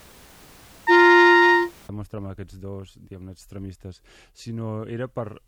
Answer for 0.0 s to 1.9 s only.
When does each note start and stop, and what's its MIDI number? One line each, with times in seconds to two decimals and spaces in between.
0.88 1.62 65
0.88 1.60 82